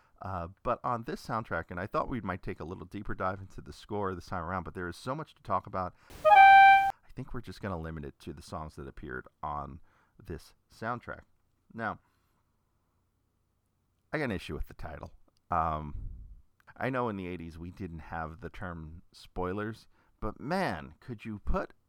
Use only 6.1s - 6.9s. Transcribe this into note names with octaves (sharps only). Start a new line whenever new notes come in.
D#5
G#5
G5